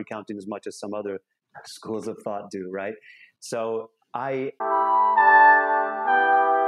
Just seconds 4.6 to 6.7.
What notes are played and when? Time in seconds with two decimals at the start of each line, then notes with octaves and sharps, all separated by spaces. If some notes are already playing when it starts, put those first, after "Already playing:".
Already playing: A3 E4 G4
4.71 B5
5.15 A3 D4 G4 A5
6.05 B3 E4 G4 G5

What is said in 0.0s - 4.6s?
counting as much as some other schools of thought do right? So i